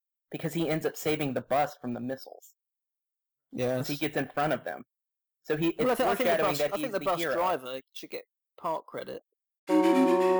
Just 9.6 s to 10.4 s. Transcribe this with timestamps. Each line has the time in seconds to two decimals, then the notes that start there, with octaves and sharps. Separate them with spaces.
9.69 F#3 D#4
9.83 E4
9.94 C4
10.07 F4
10.20 F#4